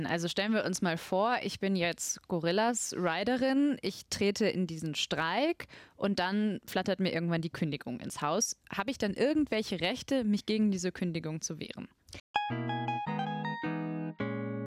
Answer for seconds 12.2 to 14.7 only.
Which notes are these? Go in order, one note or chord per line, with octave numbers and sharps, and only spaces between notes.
G#5
B2 A#3 E4
G#5
G#5
D#3 G#3 B3 A#5
G5
G#5
A#5
E3 G#3 B3 D#4
A#2 G#3 C#4